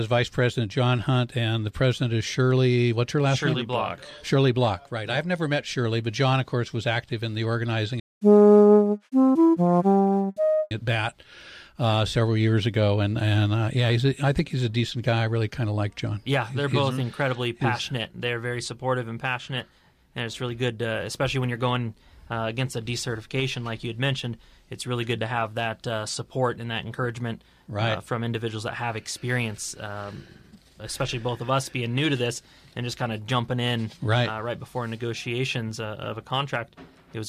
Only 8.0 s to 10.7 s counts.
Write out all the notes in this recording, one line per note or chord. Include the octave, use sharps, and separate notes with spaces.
G#3
C4
E4
F3
G3
D#5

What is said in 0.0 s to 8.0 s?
was Vice President John Hunt, and the president is Shirley. What's her last Shirley name? Shirley Block. Shirley Block. Right. I've never met Shirley, but John, of course, was active in the organizing